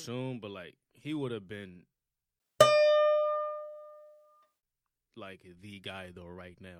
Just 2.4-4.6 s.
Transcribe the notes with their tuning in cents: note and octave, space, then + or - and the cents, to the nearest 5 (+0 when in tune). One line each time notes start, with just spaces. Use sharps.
D5 +45